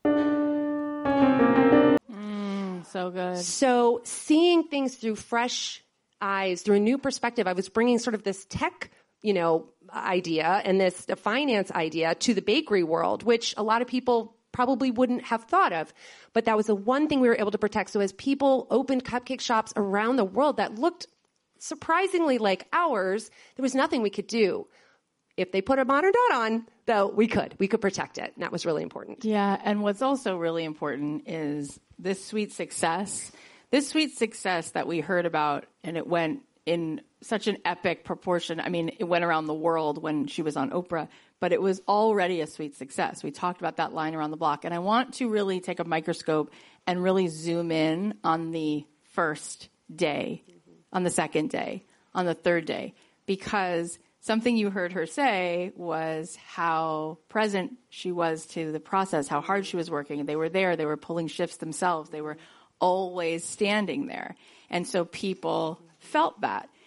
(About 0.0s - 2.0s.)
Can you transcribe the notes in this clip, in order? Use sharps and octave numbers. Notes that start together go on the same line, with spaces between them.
D4
C#4
C4
A#3
C4
D4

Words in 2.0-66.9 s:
Mm, so good. So seeing things through fresh eyes, through a new perspective, I was bringing sort of this tech, you know, idea and this finance idea to the bakery world, which a lot of people probably wouldn't have thought of. But that was the one thing we were able to protect. So as people opened cupcake shops around the world that looked surprisingly like ours, there was nothing we could do. If they put a modern dot on, though, we could. We could protect it. And that was really important. Yeah, and what's also really important is this sweet success. This sweet success that we heard about, and it went in such an epic proportion. I mean, it went around the world when she was on Oprah, but it was already a sweet success. We talked about that line around the block, and I want to really take a microscope and really zoom in on the first day, on the second day, on the third day, because something you heard her say was how present she was to the process, how hard she was working. They were there, they were pulling shifts themselves, they were always standing there. And so people felt that.